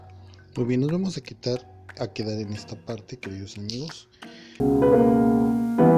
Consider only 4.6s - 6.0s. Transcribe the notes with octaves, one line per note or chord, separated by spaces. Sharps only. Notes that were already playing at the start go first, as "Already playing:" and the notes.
Already playing: C#2 B2 G#3
B4
A#3 A#4
E3 G3 B3 B4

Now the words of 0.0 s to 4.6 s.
Muy bien, nos vamos a quitar a quedar en esta parte, queridos amigos.